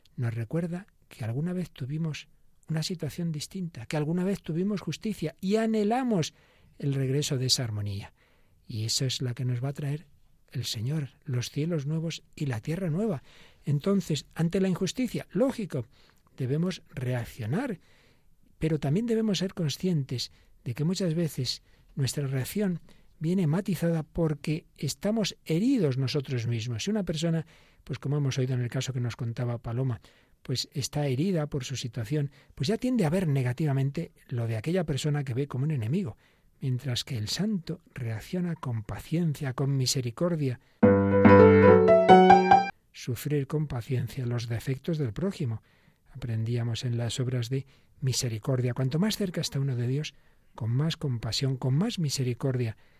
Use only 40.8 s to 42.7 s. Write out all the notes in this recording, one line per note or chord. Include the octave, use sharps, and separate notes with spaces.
G2 B4
B4
G2 B4
A4
B4
F#3 A4
E5
F#3 F#5
G5
G5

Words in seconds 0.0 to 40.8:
nos recuerda que alguna vez tuvimos una situación distinta, que alguna vez tuvimos justicia y anhelamos el regreso de esa armonía. Y eso es la que nos va a traer el Señor, los cielos nuevos y la tierra nueva. Entonces, ante la injusticia, lógico, debemos reaccionar, pero también debemos ser conscientes de que muchas veces nuestra reacción viene matizada porque estamos heridos nosotros mismos. Si una persona, pues como hemos oído en el caso que nos contaba Paloma, pues está herida por su situación, pues ya tiende a ver negativamente lo de aquella persona que ve como un enemigo, mientras que el santo reacciona con paciencia, con misericordia,